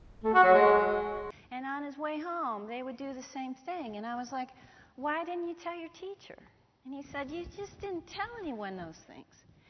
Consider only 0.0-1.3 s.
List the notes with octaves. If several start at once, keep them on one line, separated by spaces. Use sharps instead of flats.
A3
F#4
F#3
G#3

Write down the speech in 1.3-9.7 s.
And on his way home, they would do the same thing. And I was like, Why didn't you tell your teacher? And he said, You just didn't tell anyone those things.